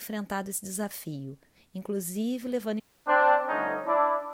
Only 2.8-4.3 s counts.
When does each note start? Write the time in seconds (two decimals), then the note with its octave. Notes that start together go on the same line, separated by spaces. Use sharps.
3.08 C4 D4
3.47 G2 D3 F3 A3 C#4 D#4
3.86 D4 E4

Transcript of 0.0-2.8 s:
enfrentado esse desafio, inclusive levando